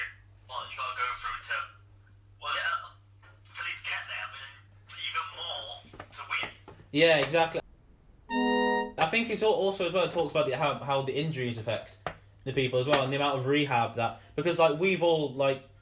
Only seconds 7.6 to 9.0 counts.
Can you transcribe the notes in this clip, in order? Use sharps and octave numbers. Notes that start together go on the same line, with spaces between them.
G#3 B3 A#5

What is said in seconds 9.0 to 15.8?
I think it's also as well. It talks about the, how how the injuries affect the people as well, and the amount of rehab that because like we've all like